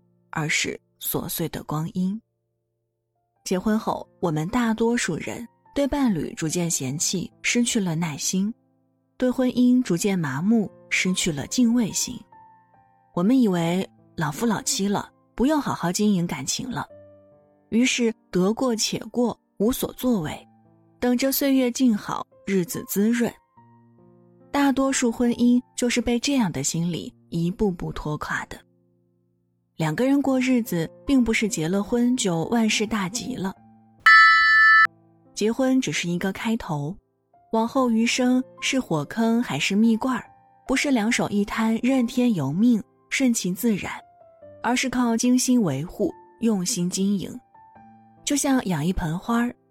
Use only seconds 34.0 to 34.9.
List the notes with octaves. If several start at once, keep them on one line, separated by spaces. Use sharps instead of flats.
E6 A6 B6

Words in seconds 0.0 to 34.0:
而是琐碎的光阴。”结婚后，我们大多数人对伴侣逐渐嫌弃，失去了耐心；对婚姻逐渐麻木，失去了敬畏心。我们以为老夫老妻了，不用好好经营感情了。于是得过且过，无所作为，等着岁月静好，日子滋润。大多数婚姻就是被这样的心理一步步拖垮的。两个人过日子，并不是结了婚就万事大吉了，